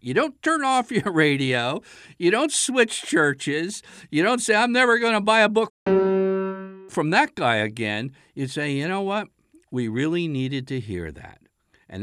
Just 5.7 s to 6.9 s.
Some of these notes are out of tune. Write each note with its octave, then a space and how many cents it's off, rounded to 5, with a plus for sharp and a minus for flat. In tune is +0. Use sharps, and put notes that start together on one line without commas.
G3 -45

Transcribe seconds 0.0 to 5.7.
you don't turn off your radio, you don't switch churches, you don't say, I'm never going to buy a book